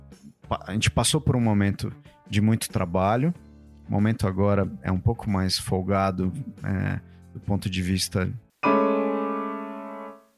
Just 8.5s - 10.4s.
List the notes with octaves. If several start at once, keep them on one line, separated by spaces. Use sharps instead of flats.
G#3 A3 C#4 B5 D6 D#7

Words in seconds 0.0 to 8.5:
a gente passou por um momento de muito trabalho. O momento agora é um pouco mais folgado eh, do ponto de vista